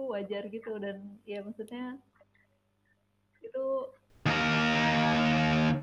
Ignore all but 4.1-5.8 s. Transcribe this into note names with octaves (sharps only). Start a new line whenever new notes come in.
D#2 A#4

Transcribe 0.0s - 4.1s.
wajar gitu dan ya maksudnya itu